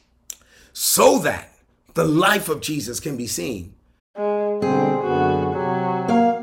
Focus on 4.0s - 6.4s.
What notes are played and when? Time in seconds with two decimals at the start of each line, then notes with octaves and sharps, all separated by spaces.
4.17 G#3
4.62 B2 D3 G3 C4 G#4
5.04 F#2 D3 B3 F#4
5.54 C3 F#3 G4
6.08 A#3 F5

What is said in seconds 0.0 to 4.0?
So that the life of Jesus can be seen